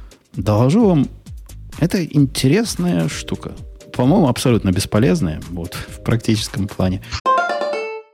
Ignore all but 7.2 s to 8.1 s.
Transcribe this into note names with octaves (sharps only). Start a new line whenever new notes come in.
C5
F5
D5
D5
A4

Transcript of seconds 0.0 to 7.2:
Доложу вам, это интересная штука. По-моему, абсолютно бесполезная вот, в практическом плане.